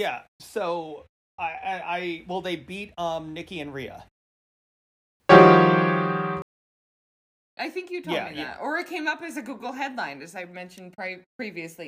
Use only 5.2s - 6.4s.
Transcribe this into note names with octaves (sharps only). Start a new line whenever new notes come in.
D#3 F3 G3 F#4 G4 C#5